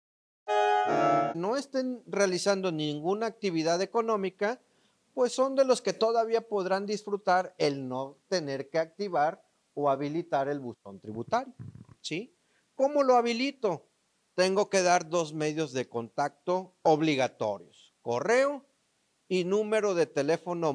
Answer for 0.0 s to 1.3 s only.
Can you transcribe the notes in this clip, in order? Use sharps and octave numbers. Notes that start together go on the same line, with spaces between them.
G#4 D#5 F#5
A#2 D3 D#3 C#5 E5 F5